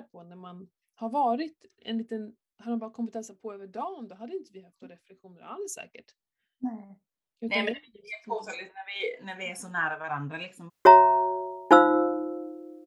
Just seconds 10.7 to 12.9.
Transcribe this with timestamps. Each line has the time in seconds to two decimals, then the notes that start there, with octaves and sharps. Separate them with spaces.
10.85 F#4 C#5 E5 A#5
11.71 D#4 F4 C5 F5 E6